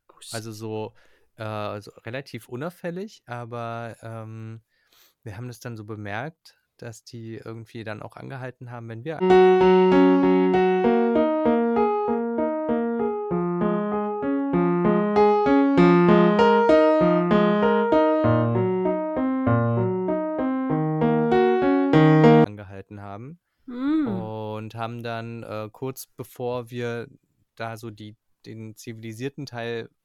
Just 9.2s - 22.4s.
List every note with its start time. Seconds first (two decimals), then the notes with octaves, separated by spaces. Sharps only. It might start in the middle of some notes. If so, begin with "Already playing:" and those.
Already playing: F#3
9.30 F#4
9.61 F#3
9.92 C#4
10.23 F#3
10.54 F#4
10.84 A#3
11.15 D#4
11.45 A#3
11.76 G#4
12.08 A#3
12.38 D#4
12.69 A#3
12.99 G#4
13.31 F3
13.61 G#3
13.92 G#4
14.22 C#4
14.53 F3
14.85 G#3
15.16 G#4
15.46 C#4
15.77 F3
16.08 G#3
16.39 A#4
16.69 D#4
17.01 F3
17.31 G#3
17.62 A#4
17.92 D#4
18.24 A#2
18.55 F#3
18.85 D#4
19.17 C4
19.47 A#2
19.77 F#3
20.08 D#4
20.39 C4
20.70 D#3
21.01 A#3
21.32 F#4
21.62 C#4
21.93 D#3
22.24 A#3